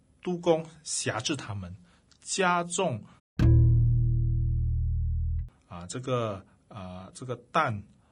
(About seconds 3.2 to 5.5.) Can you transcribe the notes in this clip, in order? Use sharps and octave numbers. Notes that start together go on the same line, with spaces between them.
D#1 E4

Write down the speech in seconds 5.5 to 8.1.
啊、这个啊、这个担，